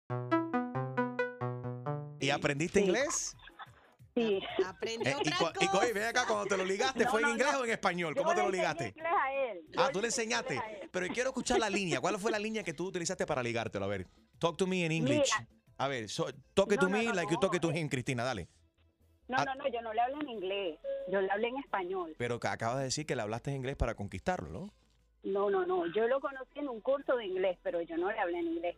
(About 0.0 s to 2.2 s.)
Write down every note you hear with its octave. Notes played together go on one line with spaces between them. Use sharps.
B2
E4
B3
C3
B3
B4
B2
B2
D3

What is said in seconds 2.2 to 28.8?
¿Y aprendiste inglés? Sí. Aprendió Eh, y, y cu- y ven acá, cuando te lo ligaste, No, ¿fue en no, inglés no. o en español? Yo ¿Cómo te le lo ligaste? inglés a él. Yo Ah, tú le enseñaste. Pero quiero escuchar la línea. ¿Cuál fue la línea que tú utilizaste para ligártelo? A ver, talk to me in English. Mira. A ver, so, talk to No, no, me no, like you no. talk to him, Cristina, dale. No, Ah. no, no, yo no le hablo en inglés. Yo le hablé en español. Pero que acabas de decir que le hablaste inglés para conquistarlo, ¿no? No, no, no. Yo lo conocí en un curso de inglés, pero yo no le hablé en inglés.